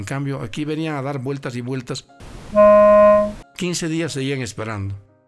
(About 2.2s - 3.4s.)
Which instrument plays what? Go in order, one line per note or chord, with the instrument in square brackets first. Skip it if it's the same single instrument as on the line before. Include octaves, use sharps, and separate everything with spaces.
[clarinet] G#3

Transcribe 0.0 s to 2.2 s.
En cambio, aquí venían a dar vueltas y vueltas.